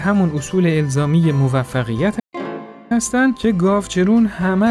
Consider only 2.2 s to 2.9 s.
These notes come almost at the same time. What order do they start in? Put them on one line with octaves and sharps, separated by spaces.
F4 C#4 G3 E3 A3